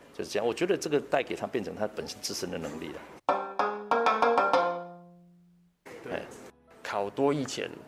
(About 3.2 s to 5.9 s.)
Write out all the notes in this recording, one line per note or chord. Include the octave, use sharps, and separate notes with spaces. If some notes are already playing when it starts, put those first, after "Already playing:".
G3
G#3
A#3
A3
A#3
G3
F3